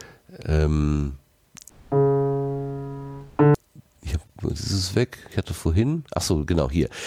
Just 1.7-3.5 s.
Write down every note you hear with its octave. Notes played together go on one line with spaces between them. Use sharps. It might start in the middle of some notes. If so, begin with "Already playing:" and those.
C#3
D3